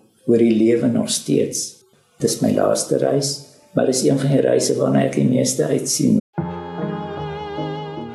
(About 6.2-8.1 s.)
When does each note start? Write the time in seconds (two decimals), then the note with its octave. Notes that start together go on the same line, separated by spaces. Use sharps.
6.38 F2 G#4
6.78 D#3 G#3
7.17 D#2
7.57 D#3 C4 D#4
7.97 A#2